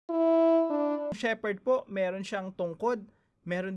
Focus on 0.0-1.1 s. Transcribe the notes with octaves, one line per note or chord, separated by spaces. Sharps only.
E4
D4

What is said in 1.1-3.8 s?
shepherd po, meron siyang tungkod, meron